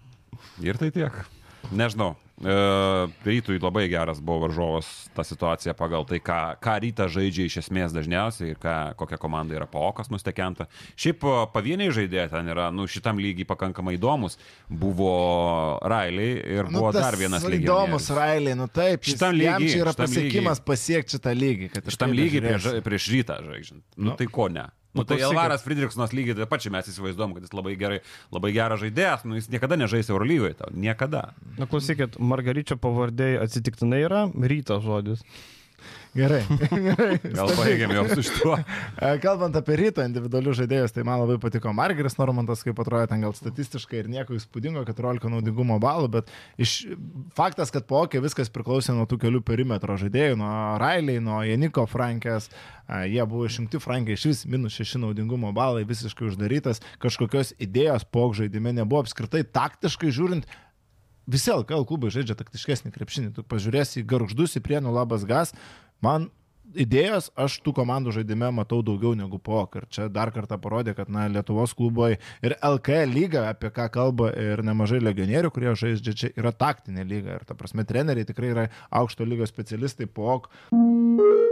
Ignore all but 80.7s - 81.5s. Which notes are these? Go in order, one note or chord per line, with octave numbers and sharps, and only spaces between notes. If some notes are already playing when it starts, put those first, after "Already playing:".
A#3
G#4
A#4